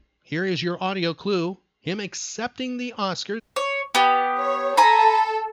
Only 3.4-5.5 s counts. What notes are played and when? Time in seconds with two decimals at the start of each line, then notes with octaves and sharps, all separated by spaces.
3.56 C#5
3.95 B3 G4
4.38 C#5
4.77 A4 G#5 A#5 B5